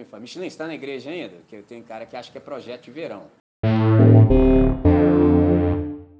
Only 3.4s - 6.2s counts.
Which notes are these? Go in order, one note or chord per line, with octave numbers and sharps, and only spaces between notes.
A2
E1
D1 C3
F2 D3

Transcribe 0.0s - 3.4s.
fala: Michelin, está na igreja ainda? Que tem cara que acha que é projeto de verão.